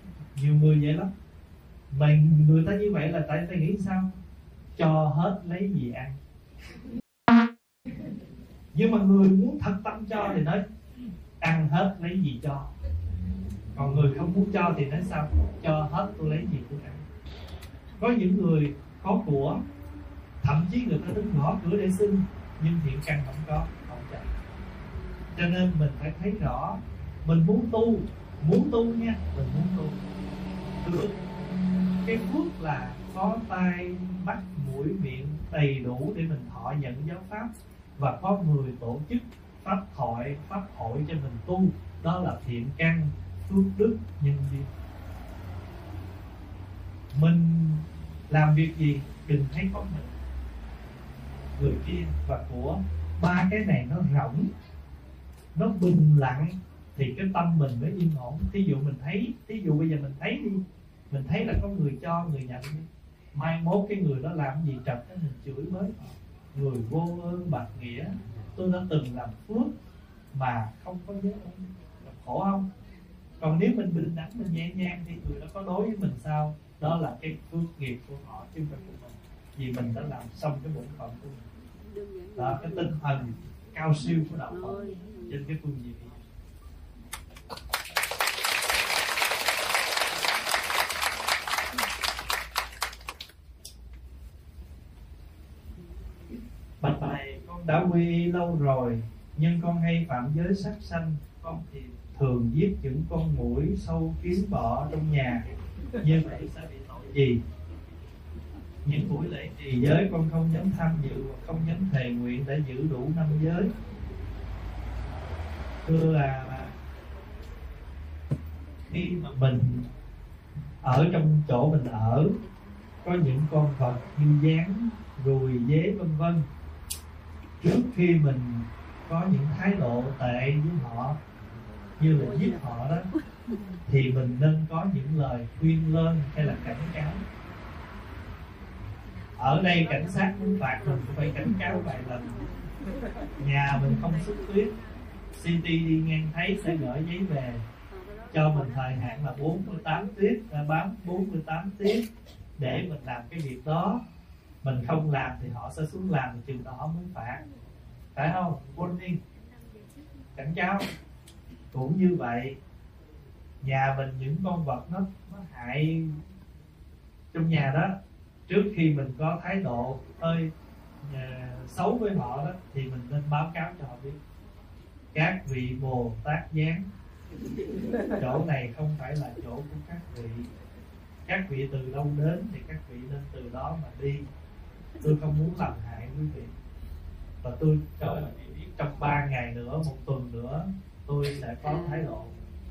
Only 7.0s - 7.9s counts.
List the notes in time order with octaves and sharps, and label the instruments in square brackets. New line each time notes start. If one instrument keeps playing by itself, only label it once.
[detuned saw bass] A#3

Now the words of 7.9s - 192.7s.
Nhưng mà người muốn thật tâm cho thì nói, ăn hết lấy gì cho? Còn người không muốn cho thì nói sao? Cho hết tôi lấy gì tôi ăn. Có những người có của, thậm chí người ta đứng gõ cửa để xin, nhưng thiện căn không có, không cho. Cho nên mình phải thấy rõ, mình muốn tu muốn tu nha, mình muốn tu. Được. Cái phước là có tay, mắt, mũi, miệng đầy đủ để mình thọ nhận giáo pháp và có người tổ chức pháp thoại, pháp hội cho mình tu. Đó là thiện căn, phước đức, nhân duyên. Mình làm việc gì, đừng thấy có mình. Người kia và của ba cái này nó rỗng, nó bình lặng thì cái tâm mình mới yên ổn. Thí dụ mình thấy thí dụ bây giờ mình thấy đi mình thấy là có người cho người nhận đi. Mai mốt cái người đó làm gì trật cái mình chửi mới người vô ơn bạc nghĩa. Tôi đã từng làm phước mà không có nhớ khổ không? Còn nếu mình bình đẳng mình nhẹ nhàng thì người đó có đối với mình sao? Đó là cái phước nghiệp của họ chứ không phải của mình. Vì mình đã làm xong cái bổn phận của mình. Đó cái tinh thần cao siêu của đạo Phật trên cái phương diện này Bạch thầy con đã quy lâu rồi, Nhưng con hay phạm giới sát sanh. Con thì thường giết những con mũi sâu kiến bọ trong nhà. Như vậy sẽ bị tội gì? Những buổi lễ trì giới con không dám tham dự và không dám thề nguyện để giữ đủ năm giới. Thưa là khi mà mình ở trong chỗ mình ở, có những con vật như gián ruồi dế, vân vân trước khi mình có những thái độ tệ với họ, như là giết họ đó, thì mình nên có những lời khuyên lên hay là cảnh cáo. Ở đây cảnh sát muốn phạt mình cũng phải cảnh cáo vài lần. Nhà mình không xuất tuyết, city đi ngang thấy sẽ gửi giấy về. Cho mình thời hạn là 48 tiết bám 48 tiết để mình làm cái việc đó mình không làm thì họ sẽ xuống làm thì chừng đó mới phạt phải không? Warning cảnh cáo. Cũng như vậy nhà mình những con vật nó nó hại trong nhà đó. Trước khi mình có thái độ hơi uh, xấu với họ đó thì mình nên báo cáo cho họ biết. Các vị bồ tát giáng chỗ này không phải là chỗ của các vị. Các vị từ đâu đến thì các vị nên từ đó mà đi tôi không muốn làm hại quý vị. Và tôi cho quý vị biết trong ba ngày nữa một tuần nữa tôi sẽ có thái độ.